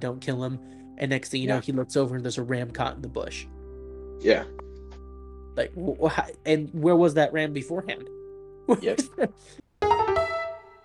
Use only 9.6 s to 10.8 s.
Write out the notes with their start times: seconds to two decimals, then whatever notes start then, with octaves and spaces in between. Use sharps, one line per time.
9.82 G#4
9.91 A#5
9.99 A4
10.08 G4
10.16 E5